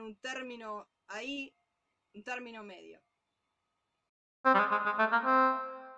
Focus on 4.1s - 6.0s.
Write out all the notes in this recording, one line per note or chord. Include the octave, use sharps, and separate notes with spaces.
C4
G3
G#3
G#3
G#3
A3
A#3
C4